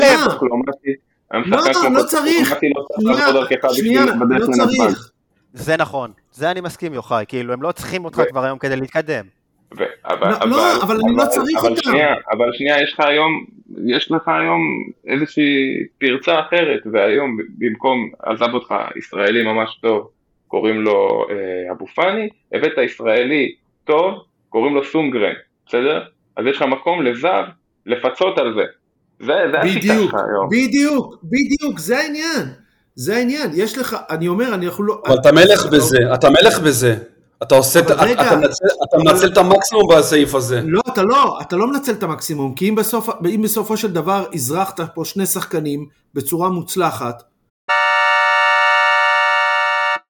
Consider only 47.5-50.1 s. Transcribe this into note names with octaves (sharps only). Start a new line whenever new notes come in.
D5 F#5 A#5 E6 F6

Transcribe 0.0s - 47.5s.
בעיה. דוקלומטי. היום לא, לא צריך. לא שנייה, לא לנתב"ג. צריך. זה נכון, זה אני מסכים יוחאי, כאילו הם לא צריכים אותך ו- כבר היום כדי להתקדם. ו- אבל, לא, לא, אבל אני לא צריך אבל אותם. שנייה, אבל שנייה, יש לך היום, יש לך היום איזושהי פרצה אחרת, והיום במקום, עזב אותך ישראלי ממש טוב, קוראים לו אה, אבו פאני, הבאת ישראלי טוב, קוראים לו סונגרן, בסדר? אז יש לך מקום לזר לפצות על זה. זה, זה השיטה שלך היום. בדיוק, בדיוק, זה העניין. זה העניין, יש לך, אני אומר, אנחנו לא... אבל אתה מלך בזה, אתה מלך בזה. אתה עושה, את- אבל רגע, אתה מנצל- אתה מנצל את המקסימום בסעיף הזה. לא, אתה לא, אתה לא מנצל את המקסימום, כי אם, בסוף, אם בסופו של דבר הזרחת פה שני שחקנים בצורה מוצלחת,